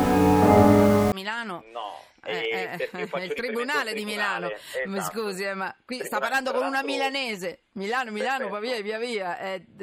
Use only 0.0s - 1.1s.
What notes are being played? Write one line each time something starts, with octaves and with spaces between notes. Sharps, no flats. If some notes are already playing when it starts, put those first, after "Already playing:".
Already playing: F#2 D3 F#3 B3
G#2 G#3 D4 G#4